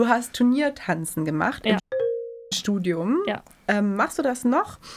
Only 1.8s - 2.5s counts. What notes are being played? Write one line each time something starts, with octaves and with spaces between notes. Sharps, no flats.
C5
A#4